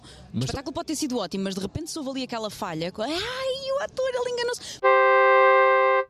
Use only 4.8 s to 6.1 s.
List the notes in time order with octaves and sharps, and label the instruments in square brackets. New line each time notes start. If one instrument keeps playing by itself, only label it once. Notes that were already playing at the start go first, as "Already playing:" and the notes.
[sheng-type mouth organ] G4 C5